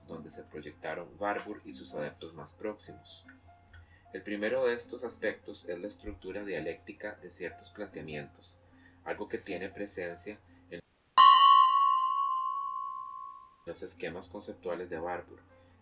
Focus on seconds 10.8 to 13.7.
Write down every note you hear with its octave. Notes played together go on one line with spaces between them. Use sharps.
C6 C#6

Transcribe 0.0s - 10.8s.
donde se proyectaron Warburg y sus adeptos más próximos. El primero de estos aspectos es la estructura dialéctica de ciertos planteamientos, algo que tiene presencia en